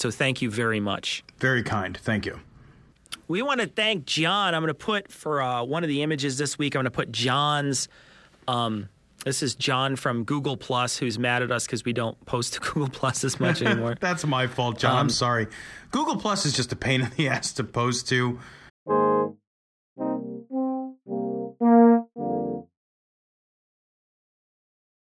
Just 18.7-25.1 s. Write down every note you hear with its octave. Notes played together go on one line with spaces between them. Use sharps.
G#2 D#3 A#3 G#4 C5
C3 G3 A#3 C4 D#4
C4
C3 G3 A#3
A#3
F2 D3 G3 A#3